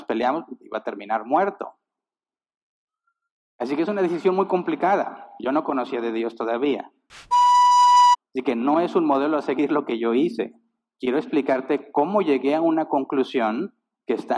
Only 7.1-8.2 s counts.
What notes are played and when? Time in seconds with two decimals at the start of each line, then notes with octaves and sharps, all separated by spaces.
7.31 B5